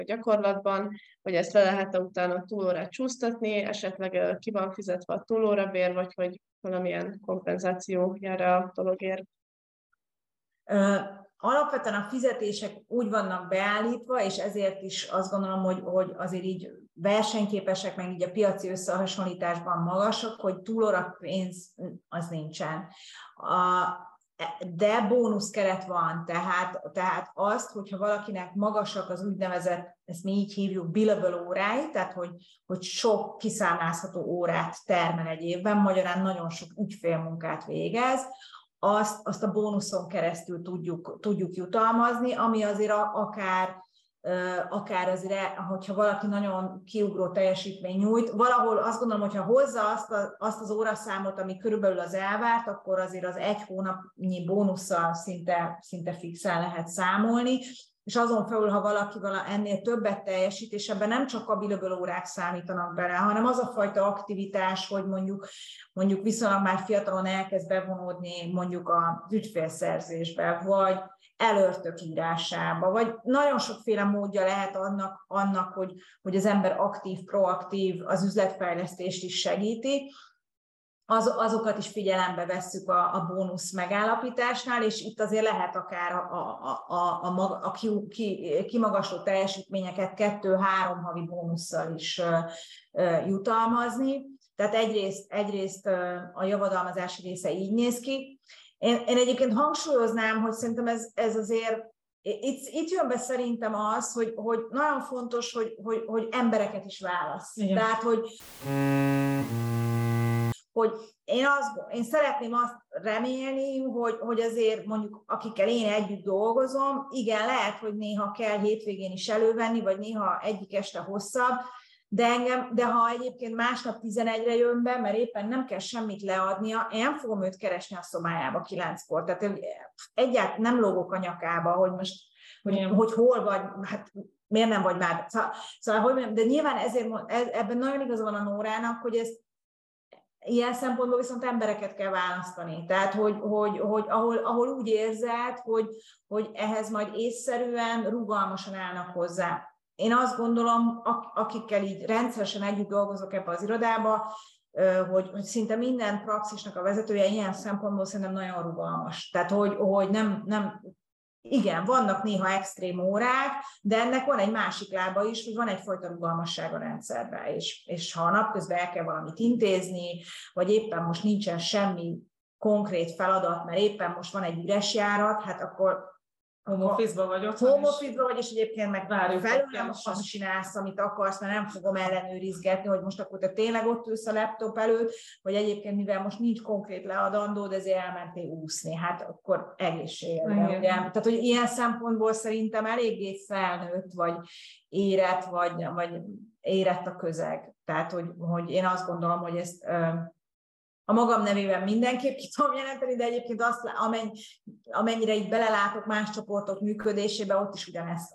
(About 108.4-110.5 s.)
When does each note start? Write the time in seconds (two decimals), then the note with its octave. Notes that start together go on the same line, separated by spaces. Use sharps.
108.64 C#3
109.46 A#2